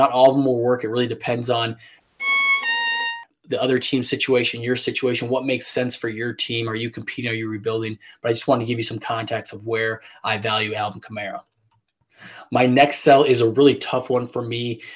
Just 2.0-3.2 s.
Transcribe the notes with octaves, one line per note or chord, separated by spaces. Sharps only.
C#6
A#5